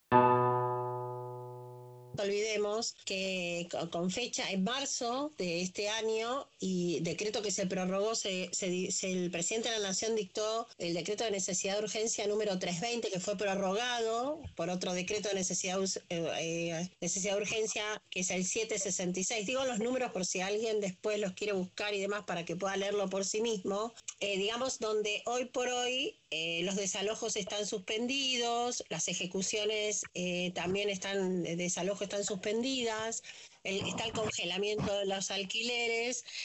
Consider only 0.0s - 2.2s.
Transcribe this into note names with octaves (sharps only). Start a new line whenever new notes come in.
B2 A5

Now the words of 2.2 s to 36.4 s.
olvidemos que con fecha en marzo de este año y decreto que se prorrogó, se, el presidente de la Nación dictó el decreto de necesidad de urgencia número 320 que fue prorrogado por otro decreto de necesidad, eh, eh, necesidad de urgencia que es el 766. Digo los números por si alguien después los quiere buscar y demás para que pueda leerlo por sí mismo, eh, digamos, donde hoy por hoy eh, los desalojos están suspendidos, las ejecuciones eh, también están, de desalojo están suspendidas, está el congelamiento de los alquileres